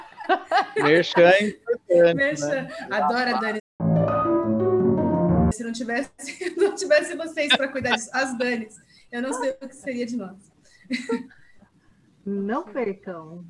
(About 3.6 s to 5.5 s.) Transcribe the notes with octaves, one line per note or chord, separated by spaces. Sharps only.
A1
D5
D#6
E4
A2
F#4
F#2
D#4
F3
D#2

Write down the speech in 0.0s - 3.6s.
Merchan é importante, Mexa. né? Adora, Dani.